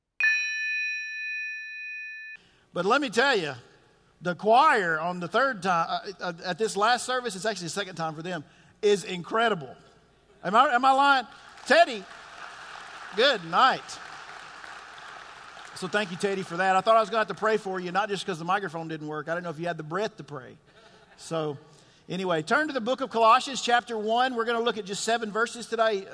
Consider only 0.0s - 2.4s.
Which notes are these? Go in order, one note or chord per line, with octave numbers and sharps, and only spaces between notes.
A6 D#7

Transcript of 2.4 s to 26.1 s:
But let me tell you, the choir on the third time, uh, uh, at this last service, it's actually the second time for them, is incredible. Am I, am I lying? Teddy, good night. So thank you, Teddy, for that. I thought I was going to have to pray for you, not just because the microphone didn't work. I didn't know if you had the breath to pray. So anyway, turn to the book of Colossians, chapter 1. We're going to look at just seven verses today.